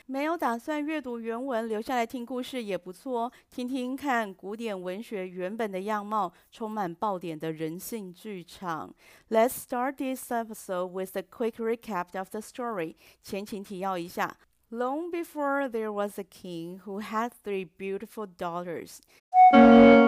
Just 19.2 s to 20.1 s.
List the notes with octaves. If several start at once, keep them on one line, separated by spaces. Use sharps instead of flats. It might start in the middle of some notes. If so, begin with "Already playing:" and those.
F#5
A#3 C#4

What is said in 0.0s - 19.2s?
没有打算阅读原文，留下来听故事也不错哦，听听看古典文学原本的样貌，充满爆点的人性剧场。Let's start this episode with a quick recap of the story。前情提要一下。Long before there was a king who had three beautiful daughters.